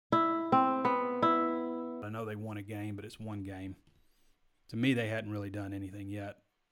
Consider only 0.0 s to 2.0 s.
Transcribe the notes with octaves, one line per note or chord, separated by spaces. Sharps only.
E4
C4
B3
E4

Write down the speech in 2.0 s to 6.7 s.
I know they won a game, but it's one game. To me, they hadn't really done anything yet